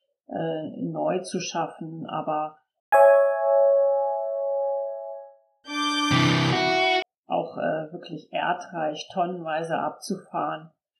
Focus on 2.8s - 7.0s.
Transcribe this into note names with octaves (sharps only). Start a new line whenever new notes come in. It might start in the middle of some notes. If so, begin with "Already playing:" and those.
C#5 E5 G#5
D4 D6 G6
C3 E3
E4 F#4